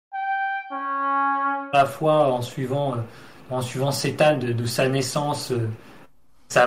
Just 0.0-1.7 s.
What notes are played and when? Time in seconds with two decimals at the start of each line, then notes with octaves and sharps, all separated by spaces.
0.14 G5
0.72 C#4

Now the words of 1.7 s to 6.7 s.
la fois en suivant, en suivant cet âne de, de sa naissance, sa